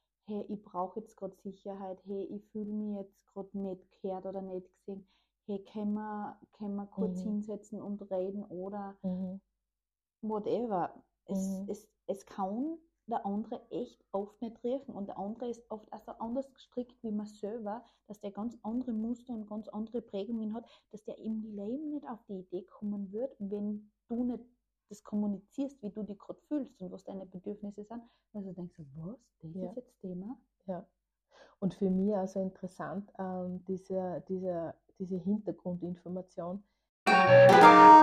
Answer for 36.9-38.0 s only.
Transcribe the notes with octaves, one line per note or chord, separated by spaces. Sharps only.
F#3 F#4 G5
B1 C#5
F3 F#3 G4 G#4 B4
D#4 A#4 F5 D6